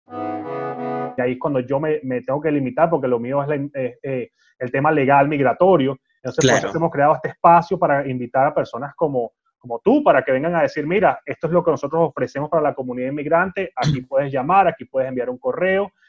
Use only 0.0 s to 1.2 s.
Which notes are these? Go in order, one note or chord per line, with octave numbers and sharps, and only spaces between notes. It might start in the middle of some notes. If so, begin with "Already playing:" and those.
G#2 E3 B3
C#3 E3 B3
C#3 E3 B3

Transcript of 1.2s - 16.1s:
ahí es cuando yo me, tengo que limitar porque lo mío es eh, el tema legal migratorio. Entonces, por eso hemos creado este espacio para invitar a personas como, como tú, para que vengan a decir, mira, esto es lo que nosotros ofrecemos para la comunidad inmigrante, aquí puedes llamar, aquí puedes enviar un correo